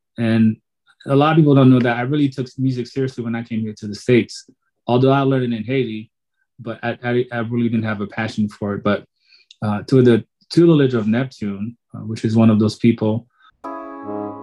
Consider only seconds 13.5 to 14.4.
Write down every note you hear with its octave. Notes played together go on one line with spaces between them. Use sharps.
C#4 E4 G#4
G#2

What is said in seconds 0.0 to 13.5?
And a lot of people don't know that I really took music seriously when I came here to the States although I learned it in Haiti, but I, I, I really didn't have a passion for it. But uh, to the tutelage of Neptune, uh, which is one of those people